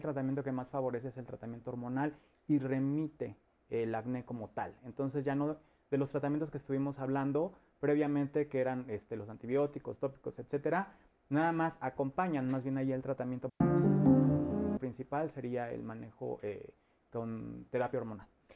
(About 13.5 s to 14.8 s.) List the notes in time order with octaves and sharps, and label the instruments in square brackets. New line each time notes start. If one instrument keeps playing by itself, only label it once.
[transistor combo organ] D3 [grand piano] F3
[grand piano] G3
[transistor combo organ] F2 [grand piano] C4
[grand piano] D4
[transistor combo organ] G#3